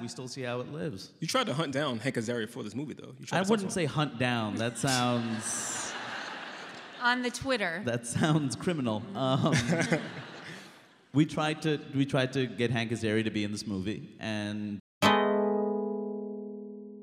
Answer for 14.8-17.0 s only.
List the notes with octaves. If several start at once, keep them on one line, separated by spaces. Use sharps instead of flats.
G#3 A3 B3 D#5